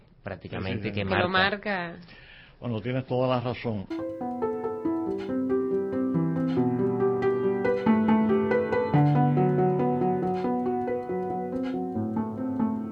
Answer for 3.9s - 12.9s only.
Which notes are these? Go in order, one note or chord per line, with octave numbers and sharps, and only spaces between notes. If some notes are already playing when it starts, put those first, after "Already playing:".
Already playing: E4
C5
B3
A4
A4
E4
G3
C4
G4
G3
C4
E3
C4
B2
G3
G4
G4
G3
B4
A3
A3
G4
B4
B4
D3
B3
F#3
F#3
B3
F#3
F#3
B3
F#4
B4
F#3
F#3
C4
F#3
A2
A3
C4
A3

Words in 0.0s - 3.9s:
prácticamente que, marca. Lo marca. Bueno, tienes toda la razón.